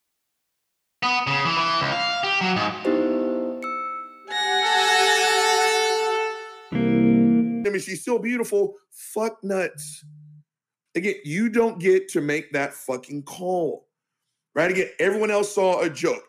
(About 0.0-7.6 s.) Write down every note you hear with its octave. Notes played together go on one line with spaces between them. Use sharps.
B3
C#3
E3
E3
C#2
F5
G4
F#3
G#2
B3 D#4 E4 G4 C5
E6 C#7
G4 F#5 G#5 A#6
A4
C2 E3 A#3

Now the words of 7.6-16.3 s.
I mean, she's still beautiful. Fuck nuts. Again, you don't get to make that fucking call, right? Again, everyone else saw a joke.